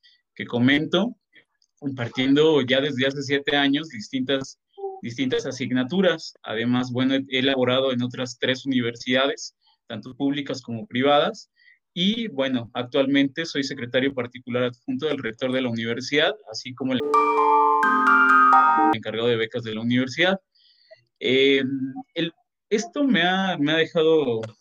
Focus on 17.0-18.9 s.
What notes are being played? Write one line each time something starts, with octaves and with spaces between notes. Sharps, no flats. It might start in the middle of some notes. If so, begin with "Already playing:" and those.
Already playing: D4 A4
A#5 D6
A5 C6
A3 C4 G4 D#6 G6
D6 F6
D#6 G6
G5 A#5
A#3 D#4 A4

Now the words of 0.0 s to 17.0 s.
que comento, impartiendo ya desde hace siete años distintas, distintas asignaturas. Además, bueno, he elaborado en otras tres universidades, tanto públicas como privadas, y bueno, actualmente soy secretario particular adjunto del rector de la universidad, así como el